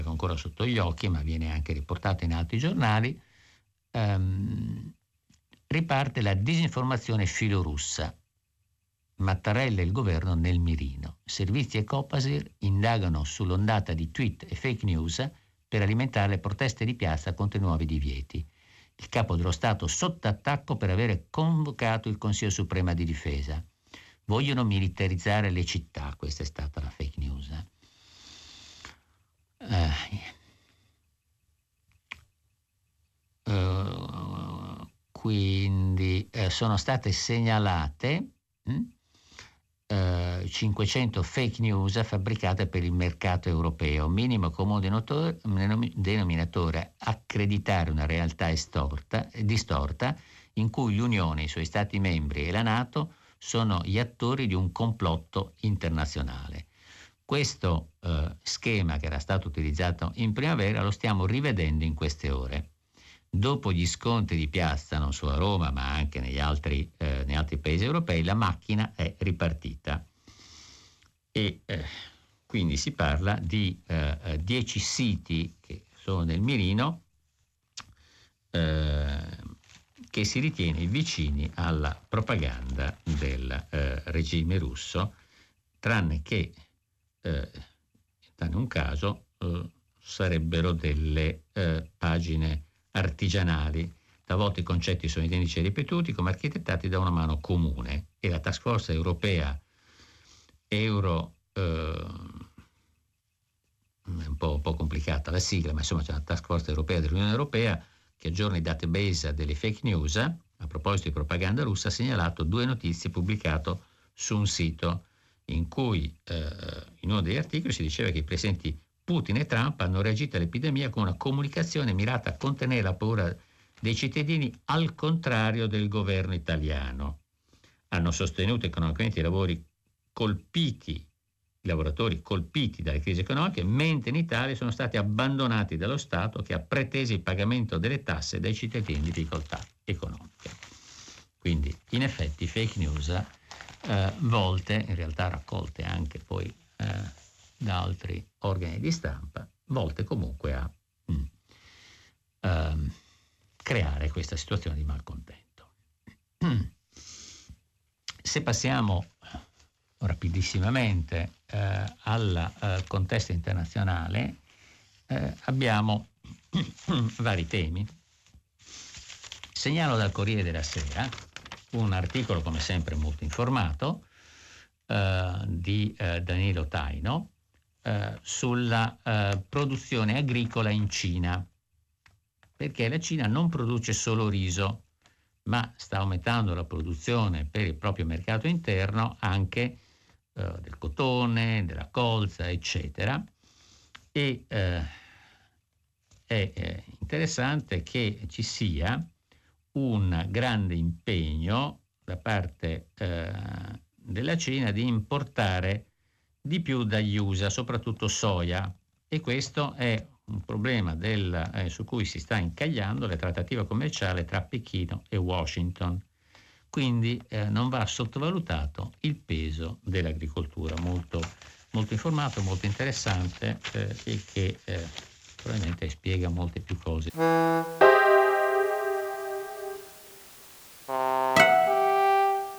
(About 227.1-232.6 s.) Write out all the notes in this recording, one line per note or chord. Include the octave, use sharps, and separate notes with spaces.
E3
G4 G#4 C5 D#5 E5
C3
E5 F#5
G4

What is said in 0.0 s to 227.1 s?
che è ancora sotto gli occhi, ma viene anche riportato in altri giornali. Um, riparte la disinformazione filorussa. Mattarella e il governo nel mirino. Servizi e Copasir indagano sull'ondata di tweet e fake news per alimentare le proteste di piazza contro i nuovi divieti. Il capo dello Stato sotto attacco per avere convocato il Consiglio Supremo di Difesa. Vogliono militarizzare le città, questa è stata la fake news. Eh. Uh, quindi uh, sono state segnalate hm, uh, 500 fake news fabbricate per il mercato europeo. Minimo comune denominatore accreditare una realtà estorta, distorta in cui l'Unione, i suoi Stati membri e la Nato sono gli attori di un complotto internazionale. Questo eh, schema che era stato utilizzato in primavera lo stiamo rivedendo in queste ore. Dopo gli scontri di piazza, non solo a Roma ma anche negli altri, eh, negli altri paesi europei, la macchina è ripartita. E eh, quindi si parla di 10 eh, siti che sono nel mirino eh, che si ritiene vicini alla propaganda del eh, regime russo, tranne che eh, in un caso eh, sarebbero delle eh, pagine artigianali. Talvolta i concetti sono identici e ripetuti come architettati da una mano comune e la task force europea euro eh, è un po', un po', complicata la sigla, ma insomma c'è una task force europea dell'Unione Europea che aggiorna i database delle fake news, a proposito di propaganda russa, ha segnalato due notizie pubblicate su un sito in cui eh, in uno degli articoli si diceva che i presidenti Putin e Trump hanno reagito all'epidemia con una comunicazione mirata a contenere la paura dei cittadini al contrario del governo italiano. Hanno sostenuto economicamente i lavori colpiti i lavoratori colpiti dalle crisi economiche, mentre in Italia sono stati abbandonati dallo Stato che ha preteso il pagamento delle tasse dai cittadini in difficoltà economiche. Quindi in effetti fake news eh, volte, in realtà raccolte anche poi eh, da altri organi di stampa, volte comunque a mm, ehm, creare questa situazione di malcontento. Se passiamo rapidissimamente eh, al eh, contesto internazionale, eh, abbiamo vari temi. Segnalo dal Corriere della Sera un articolo, come sempre, molto informato eh, di eh, Danilo Taino eh, sulla produzione agricola in Cina, perché la Cina non produce solo riso, ma sta aumentando la produzione per il proprio mercato interno anche eh, del cotone, della colza, eccetera. E eh, è eh, interessante che ci sia un grande impegno da parte eh, della Cina di importare di più dagli USA, soprattutto soia, e questo è un problema del, eh, su cui si sta incagliando la trattativa commerciale tra Pechino e Washington. Quindi eh, non va sottovalutato il peso dell'agricoltura, molto, molto informato, molto interessante eh, e che eh, probabilmente spiega molte più cose